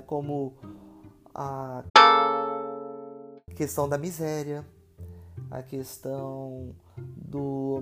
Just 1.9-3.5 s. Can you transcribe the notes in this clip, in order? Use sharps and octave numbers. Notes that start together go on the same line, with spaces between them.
C#3 A#3 A4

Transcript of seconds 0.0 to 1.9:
como a